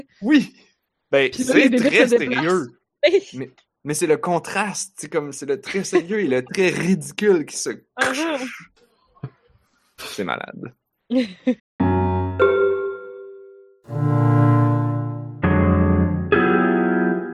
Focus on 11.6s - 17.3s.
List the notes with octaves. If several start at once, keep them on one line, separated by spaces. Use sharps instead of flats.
F#2
G4 B4
A#2 D3
F2 D3 F#3 G#3
F#3 B3 E4 F4 G4 G#4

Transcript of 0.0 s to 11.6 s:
sais. Oui! Ben, c'est très sérieux. Hey! Mais c'est le contraste, c'est comme c'est le très sérieux et le très ridicule qui se. Uh-huh. C'est malade.